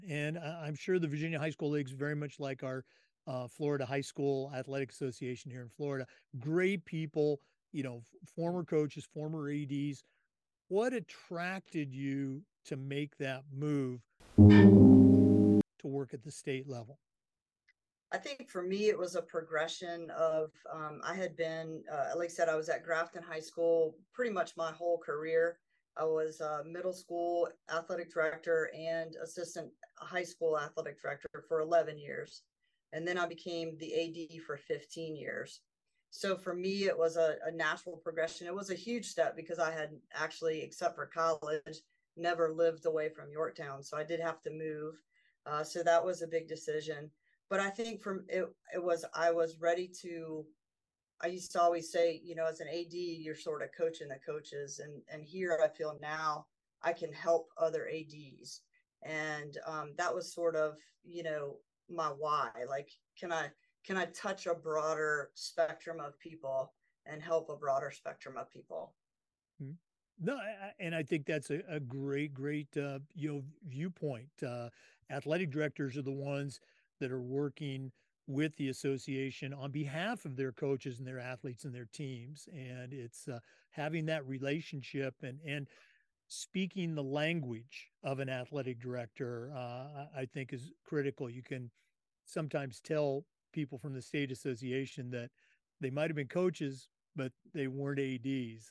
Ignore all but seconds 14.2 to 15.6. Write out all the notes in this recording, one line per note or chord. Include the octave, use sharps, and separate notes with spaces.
G#2
G3
C4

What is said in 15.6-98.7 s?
to work at the state level? I think for me, it was a progression of, um, I had been, uh, like I said, I was at Grafton High School pretty much my whole career. I was a middle school athletic director and assistant high school athletic director for 11 years. And then I became the AD for 15 years. So for me it was a, a natural progression. It was a huge step because i had actually except for college never lived away from yorktown so i did have to move uh, so that was a big decision. But i think from it, it was i was ready to i used to always say you know as an ad you're sort of coaching the coaches and and here i feel now i can help other ads and um, that was sort of you know my why like can i can I touch a broader spectrum of people and help a broader spectrum of people? Mm-hmm. No, and I think that's a, a great, great uh, you know viewpoint. Uh, athletic directors are the ones that are working with the association on behalf of their coaches and their athletes and their teams, and it's uh, having that relationship and and speaking the language of an athletic director. Uh, I think is critical. You can sometimes tell people from the state association that they might have been coaches, but they weren't ADs.